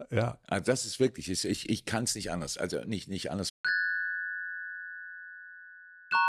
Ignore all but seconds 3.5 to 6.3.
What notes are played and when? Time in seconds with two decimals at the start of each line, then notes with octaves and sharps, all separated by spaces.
3.65 F#6 G#6 A6
6.11 A#5 C#6 F#6 E7